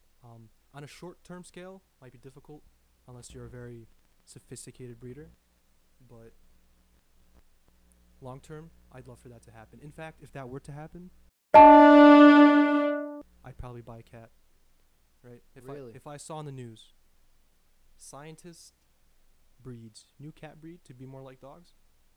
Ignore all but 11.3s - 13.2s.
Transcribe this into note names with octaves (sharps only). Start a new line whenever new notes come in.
D4 D#5 A5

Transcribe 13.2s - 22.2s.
I'd probably buy a cat. Right? If Really? I if I saw in the news, scientist breeds new cat breed to be more like dogs,